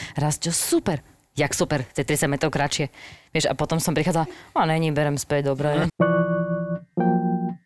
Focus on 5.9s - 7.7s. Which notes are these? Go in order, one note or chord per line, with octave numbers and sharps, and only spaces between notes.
C2 E3 F3 D5 C#6 F#6
F3 F#3 A#3 G5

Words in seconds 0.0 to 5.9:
Rásťo, super, jak super, to je 30 metrov kratšie. Vieš, a potom som prichádzala, a není, berem späť, dobre.